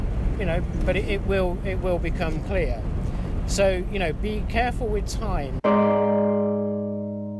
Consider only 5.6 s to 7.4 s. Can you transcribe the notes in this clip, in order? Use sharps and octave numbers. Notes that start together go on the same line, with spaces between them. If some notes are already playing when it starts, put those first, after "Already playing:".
G#2 C5 D5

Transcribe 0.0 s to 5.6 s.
You know, but it, it will it will become clear. So you know, be careful with time.